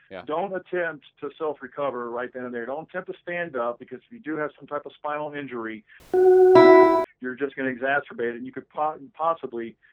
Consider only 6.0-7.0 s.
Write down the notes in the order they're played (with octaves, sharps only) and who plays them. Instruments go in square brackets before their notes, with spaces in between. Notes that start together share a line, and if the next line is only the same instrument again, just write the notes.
[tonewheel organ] F#4
[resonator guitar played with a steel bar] E4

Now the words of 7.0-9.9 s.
you're just going to exacerbate it, and you could po- possibly